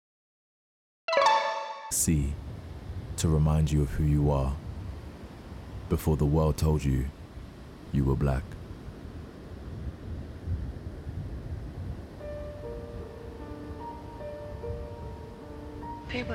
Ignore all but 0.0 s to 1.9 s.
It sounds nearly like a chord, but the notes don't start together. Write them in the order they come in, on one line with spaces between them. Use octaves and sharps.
E5 B5 C#5 C#6 A5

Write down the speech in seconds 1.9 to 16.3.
sea to remind you of who you are before the world told you you were black. People